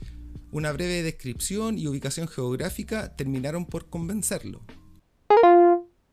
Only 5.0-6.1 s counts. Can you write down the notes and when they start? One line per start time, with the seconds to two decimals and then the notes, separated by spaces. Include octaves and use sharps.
5.30 G#4
5.37 A#4
5.43 F4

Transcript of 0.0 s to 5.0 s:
Una breve descripción y ubicación geográfica terminaron por convencerlo.